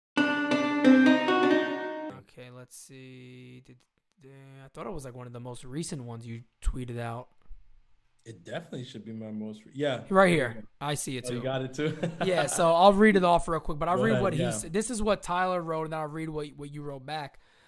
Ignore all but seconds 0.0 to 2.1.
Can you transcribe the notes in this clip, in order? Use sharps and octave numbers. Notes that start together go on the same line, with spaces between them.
D4
D4
C4
D#4
F#4
D4
D#4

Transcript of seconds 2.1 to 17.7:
Okay, let's see. Did, did- I thought it was like one of the most recent ones you tweeted out. It definitely should be my most. Yeah, Right here, I see it Oh, too. you got it too. yeah, so I'll read it off real quick, but I'll Go read ahead, what he said. This is what Tyler wrote, and then I'll read what, what you wrote back.